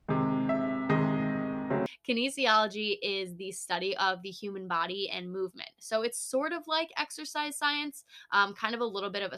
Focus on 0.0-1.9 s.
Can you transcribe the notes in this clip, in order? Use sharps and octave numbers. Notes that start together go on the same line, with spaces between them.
C3 D#3 G#3
E5
C3 D#3 G#3 D#5
C#3 F#3 A3 C4